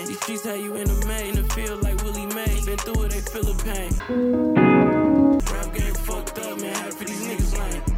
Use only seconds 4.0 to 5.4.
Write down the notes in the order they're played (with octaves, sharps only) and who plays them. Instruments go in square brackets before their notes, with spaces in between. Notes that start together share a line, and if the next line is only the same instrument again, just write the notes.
[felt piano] B3
D#4
[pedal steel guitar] C#3 F#3 B3 G#4 [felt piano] F#4
[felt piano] D#4
C#4
C#4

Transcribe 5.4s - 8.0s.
Rap game fucked up, man, happy these niggas lame.